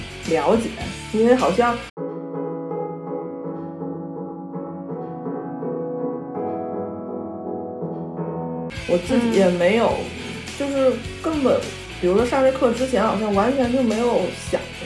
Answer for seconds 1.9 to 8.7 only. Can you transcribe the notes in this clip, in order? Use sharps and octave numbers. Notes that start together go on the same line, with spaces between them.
E3 C#4 G#4 B4
E3 C#4 G#4 B4
E3 C#4 G#4 B4
E3 C#4 G#4 B4
F#2 E3 C#4
F#2 E3 C#4
F#2 E3 C#4
F#2 E3 C#4
C#3 E3 B3 F#4 B4
C#3 E3 B3 F#4 B4
C#3 E3 B3 F#4 B4
C#3 E3 B3 F#4 B4
G#2 F#3 B3 E4 G#4
G#2 F#3 B3 E4 G#4
G#2 F#3 B3 E4 G#4
G#2 F#3 B3 E4 G#4
E2 E3 G#3 B3
E2 E3 G#3 B3
E3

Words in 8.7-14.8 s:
我自己也没有，就是根本，比如说上这课之前，好像完全就没有想，